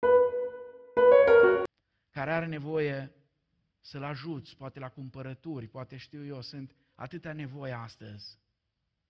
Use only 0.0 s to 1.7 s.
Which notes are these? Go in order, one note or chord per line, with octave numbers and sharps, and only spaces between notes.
B4
B4
C#5
A#4
F#4